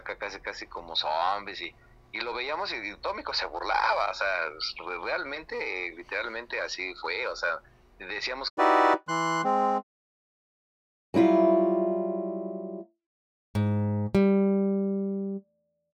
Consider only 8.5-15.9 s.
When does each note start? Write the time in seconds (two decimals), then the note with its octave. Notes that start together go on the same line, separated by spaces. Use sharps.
8.58 D#4 E4 F#4 G4 B4 D5
9.08 E3 C6 F#6
9.44 G#3 C4
11.14 F#3 G3 E4 F4
13.55 G#2
14.15 G3